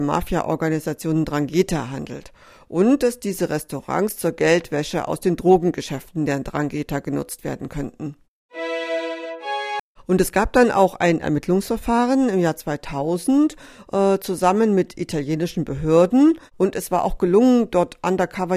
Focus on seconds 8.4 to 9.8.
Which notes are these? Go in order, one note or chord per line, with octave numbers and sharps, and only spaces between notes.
E4 B4 E5
G#4 C#5 G#5